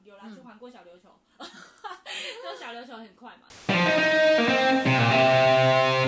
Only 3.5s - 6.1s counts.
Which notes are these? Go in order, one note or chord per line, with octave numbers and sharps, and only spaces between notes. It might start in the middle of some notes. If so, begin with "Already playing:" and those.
G3
F3
D#4
D#4
A#3
C4
C3
A#2
C3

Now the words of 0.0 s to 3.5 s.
嗯、有啦，去环过小琉球，就、嗯、小琉球很快嘛。